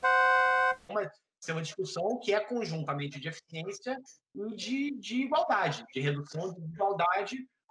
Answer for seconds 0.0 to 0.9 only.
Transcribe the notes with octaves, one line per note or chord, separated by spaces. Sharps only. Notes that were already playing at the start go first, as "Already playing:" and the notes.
C5 F#5